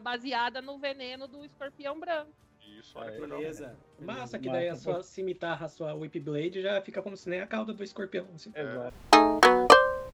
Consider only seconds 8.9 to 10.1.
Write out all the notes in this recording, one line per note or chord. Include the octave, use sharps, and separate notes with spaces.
A3 D#4 G#4
F#3 B3
C5 D5